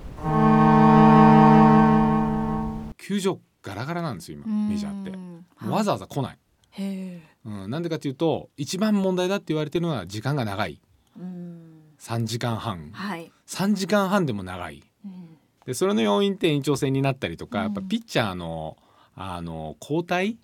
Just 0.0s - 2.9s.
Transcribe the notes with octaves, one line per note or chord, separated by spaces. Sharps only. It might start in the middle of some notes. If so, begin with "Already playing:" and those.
D#3 A3